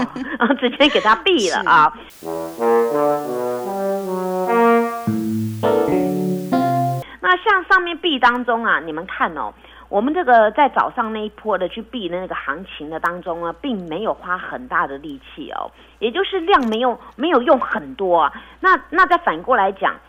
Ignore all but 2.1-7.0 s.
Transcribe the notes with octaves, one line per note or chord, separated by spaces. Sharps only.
E2
A#2
D3
B2
G3
F#3
A#3
A2
A3 B3 D4 E4 A4 A#4
D3 F#3
C3 C4 F4